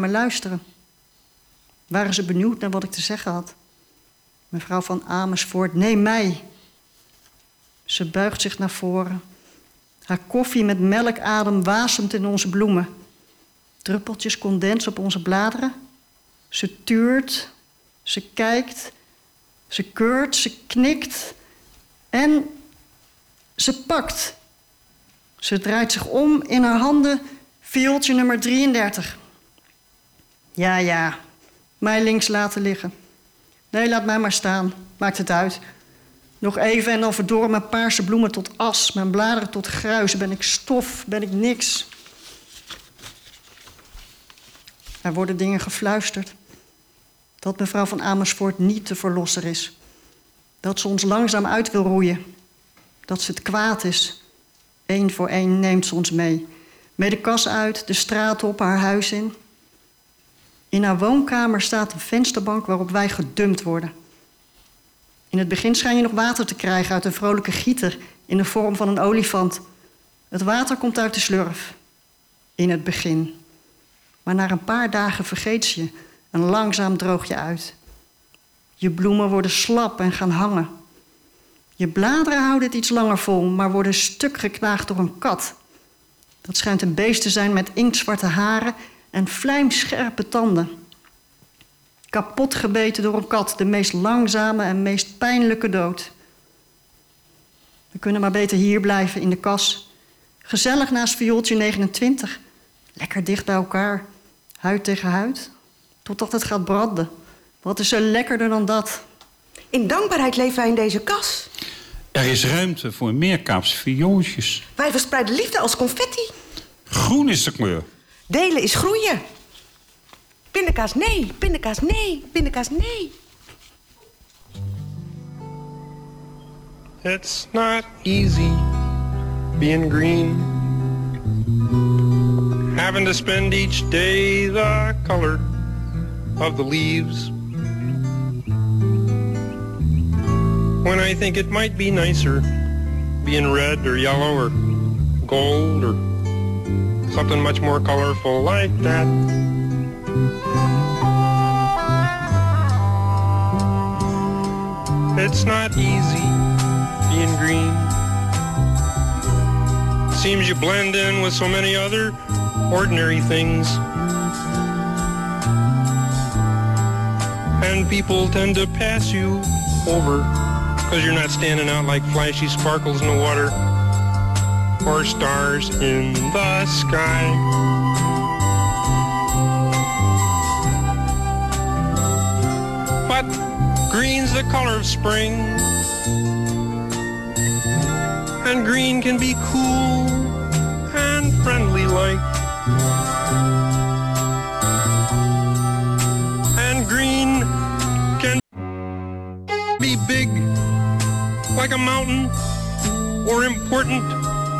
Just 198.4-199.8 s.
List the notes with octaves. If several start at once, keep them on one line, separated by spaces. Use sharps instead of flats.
F#2
G#4